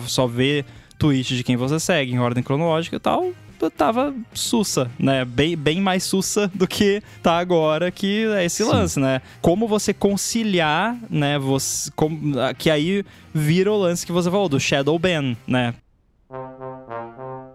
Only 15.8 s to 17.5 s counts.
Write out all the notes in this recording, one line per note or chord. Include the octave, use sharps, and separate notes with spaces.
C3
C3
A#2
C3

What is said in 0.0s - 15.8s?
só vê tweet de quem você segue em ordem cronológica e tal, tava sussa, né? Bem, bem mais sussa do que tá agora, que é esse lance, né? Como você conciliar, né? Você, como- que aí vira o lance que você falou, do Shadow Ban, né?